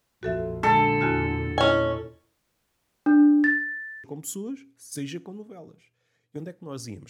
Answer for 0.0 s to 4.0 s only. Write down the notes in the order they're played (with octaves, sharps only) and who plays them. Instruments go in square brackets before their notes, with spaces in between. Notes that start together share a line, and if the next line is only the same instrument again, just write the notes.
[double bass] A#1 F2 [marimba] F#4 A4 E5
[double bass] A#2 D3 [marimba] G#3 [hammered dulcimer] A4
[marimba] E2 F#4 F6
[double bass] A#2 [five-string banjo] C#4 G#5 [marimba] E4 D#5
[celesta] D4
A6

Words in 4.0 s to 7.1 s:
com pessoas, seja com novelas. E onde é que nós íamos?